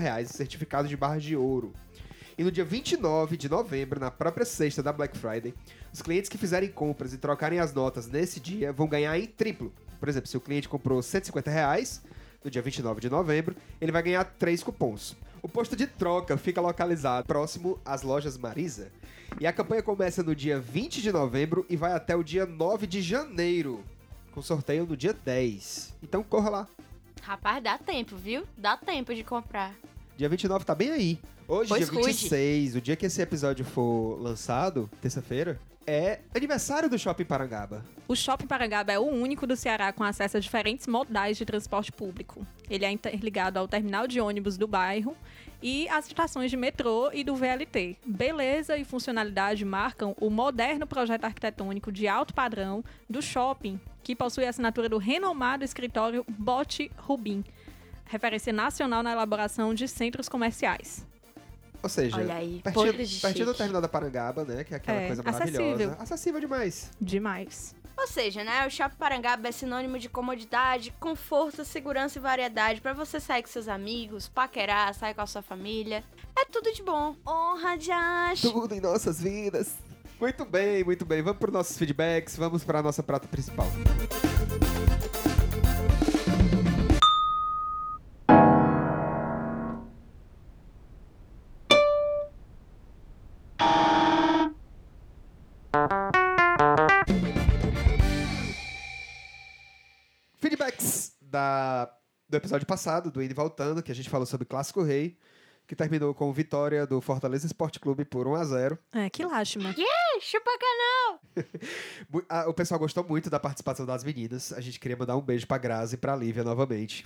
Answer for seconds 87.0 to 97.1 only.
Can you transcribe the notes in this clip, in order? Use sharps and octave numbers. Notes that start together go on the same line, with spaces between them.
D#6
F#1 C2 D#3 B4 F#5 G#5
D5
D#4 E4 E5 G5 G#5 A#5
D3
G3
F#4
F4
D3
D#3
G4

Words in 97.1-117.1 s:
Feedbacks da, do episódio passado, do Indo e Voltando, que a gente falou sobre Clássico Rei, que terminou com vitória do Fortaleza Esporte Clube por 1 a 0 É, que lástima. Chupa canal! O pessoal gostou muito da participação das meninas. A gente queria mandar um beijo pra Grazi e pra Lívia novamente.